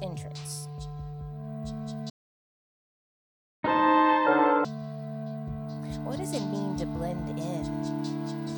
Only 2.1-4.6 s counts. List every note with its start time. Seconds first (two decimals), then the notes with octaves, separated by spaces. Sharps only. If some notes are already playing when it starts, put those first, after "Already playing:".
3.64 D#4 C5 A5
4.27 D3 B4 C#5 F6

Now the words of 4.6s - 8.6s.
What does it mean to blend in?